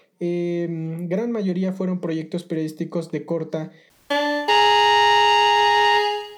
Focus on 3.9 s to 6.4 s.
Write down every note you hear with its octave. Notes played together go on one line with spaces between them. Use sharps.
D4
G#4 A#5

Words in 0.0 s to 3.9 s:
em, gran mayoría fueron proyectos periodísticos de corta